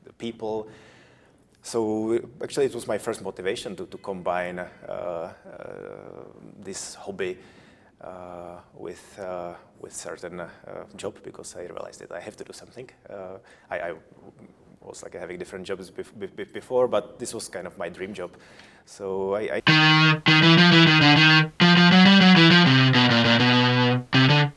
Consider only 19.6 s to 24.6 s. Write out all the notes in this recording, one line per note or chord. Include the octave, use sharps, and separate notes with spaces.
D#3
D#3
E3
F3
E3
D#3
D3
D#3
F3
F3
F#3
G3
F#3
E3
F3
C3
B2
A#2
A#2
B2
C3
D3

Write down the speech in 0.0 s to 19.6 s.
the people. So actually, it was my first motivation to, to combine uh, uh, this hobby uh, with with certain job because I realized that I have to do something. I, I was like having different jobs before, but this was kind of my dream job. So I, I